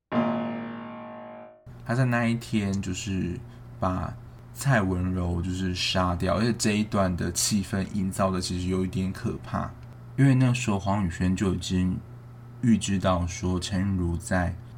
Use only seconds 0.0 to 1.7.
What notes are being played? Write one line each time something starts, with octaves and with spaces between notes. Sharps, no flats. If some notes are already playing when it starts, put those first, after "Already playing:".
G#1 A#2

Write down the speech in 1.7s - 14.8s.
他在那一天就是把蔡文柔就是杀掉，而且这一段的气氛营造的其实有一点可怕，因为那时候黄宇轩就已经预知到说陈韵如在